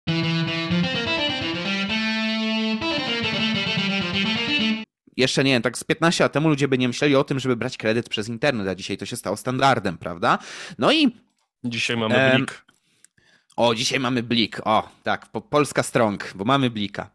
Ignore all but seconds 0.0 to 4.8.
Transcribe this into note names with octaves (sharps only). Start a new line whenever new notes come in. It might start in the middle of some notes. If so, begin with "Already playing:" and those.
E3
E3
E3
F3
C4
A#3
E4
D4
C4
E3
F3
G3
A3
E4
D4
C4
A#3
A3
G3
A3
G3
A3
G3
G3
F3
G3
A3
A#3
D4
A3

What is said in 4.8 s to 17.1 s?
jeszcze nie wiem, tak z 15 lat temu ludzie by nie myśleli o tym, żeby brać kredyt przez internet, a dzisiaj to się stało standardem, prawda? No i. Dzisiaj mamy blik. O, dzisiaj mamy blik. O, tak, po, Polska Strong, bo mamy blika.